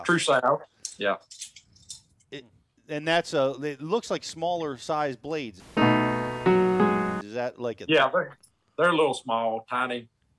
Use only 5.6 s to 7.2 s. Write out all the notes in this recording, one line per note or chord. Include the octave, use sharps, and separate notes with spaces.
B2 A3 D#4
F#3 F#4
G#3 G#4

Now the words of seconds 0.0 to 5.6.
True south. Yeah. And that's a. It looks like smaller size blades.